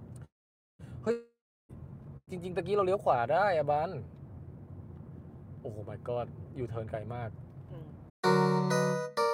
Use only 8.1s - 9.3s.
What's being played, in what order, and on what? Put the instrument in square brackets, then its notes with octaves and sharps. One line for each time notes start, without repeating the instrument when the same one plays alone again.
[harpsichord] D3 F#3 F#4 A#4
B4 D#5
A#4 D5